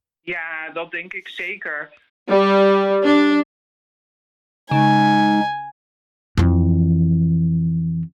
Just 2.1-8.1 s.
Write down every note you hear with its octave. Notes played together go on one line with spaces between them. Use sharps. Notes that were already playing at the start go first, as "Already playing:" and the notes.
G3
D4
C#3 G#3 D#4 G#5
F2 E3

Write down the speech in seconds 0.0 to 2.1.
Ja, dat denk ik zeker.